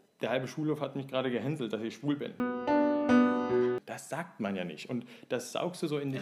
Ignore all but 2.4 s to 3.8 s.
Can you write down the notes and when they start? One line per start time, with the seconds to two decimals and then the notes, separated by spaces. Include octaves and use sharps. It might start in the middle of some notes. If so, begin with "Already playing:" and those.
Already playing: B3
2.67 D4
3.09 B3
3.49 B2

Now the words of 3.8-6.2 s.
Das sagt man ja nicht. Und das saugst du so in dich.